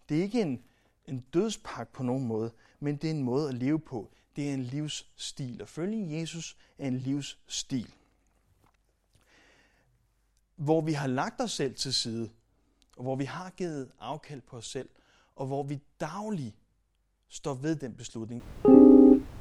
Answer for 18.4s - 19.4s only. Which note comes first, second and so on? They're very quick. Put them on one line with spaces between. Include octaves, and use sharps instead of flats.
G#4 C4 G4 D4 D#4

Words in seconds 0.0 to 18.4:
Det er ikke en, en dødspakke på nogen måde, men det er en måde at leve på. Det er en livsstil. At følge Jesus er en livsstil. Hvor vi har lagt os selv til side, og hvor vi har givet afkald på os selv, og hvor vi dagligt står ved den beslutning,